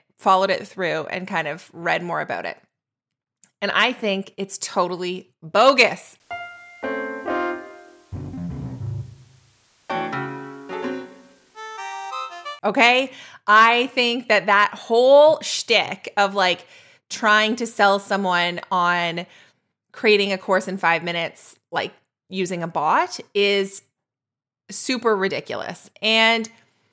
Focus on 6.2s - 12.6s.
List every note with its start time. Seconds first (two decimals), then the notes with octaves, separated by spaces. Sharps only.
6.31 F5
6.83 A3 C4 C#4
7.26 C4 D#4 F4 G4
8.13 F#1 B2 D3
8.33 F3 C4
8.49 D#1 C#2 C#3 B3
8.62 B2 F#3 C4
8.80 G#2 C3
9.90 E3 A3 D4 F#4 C#5 G5
10.12 C#3 F#4 E6
10.69 F#3 G#4 A4
10.82 F#3 C4
11.56 A4
11.78 G4 A#5
12.12 C5 D#6 E6
12.31 F4
12.45 D5